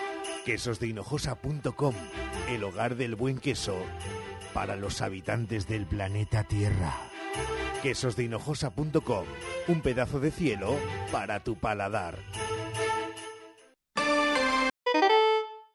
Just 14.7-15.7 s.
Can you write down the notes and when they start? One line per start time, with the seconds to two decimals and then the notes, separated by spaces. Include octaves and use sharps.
14.87 B4
14.94 D#4
15.02 G4
15.10 A4